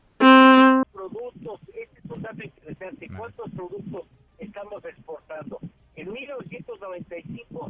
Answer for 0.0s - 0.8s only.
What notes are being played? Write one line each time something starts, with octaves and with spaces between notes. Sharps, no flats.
C4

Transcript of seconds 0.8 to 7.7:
productos, este es un dato interesante, cuántos productos estamos exportando? En 1995